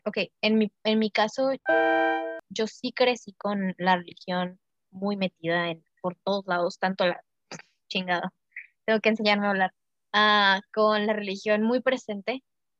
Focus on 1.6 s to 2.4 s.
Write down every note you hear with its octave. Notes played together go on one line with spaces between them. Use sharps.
E4 A#4 G5